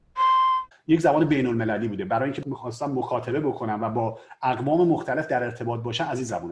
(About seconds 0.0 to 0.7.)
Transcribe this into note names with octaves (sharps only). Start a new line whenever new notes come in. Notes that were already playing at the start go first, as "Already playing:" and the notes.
C6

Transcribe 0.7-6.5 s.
یک زبان بین المللی بوده. برای اینکه می‌خواستن مخاطبه بکنن و با اقوام مختلف در ارتباط باشن از این زبان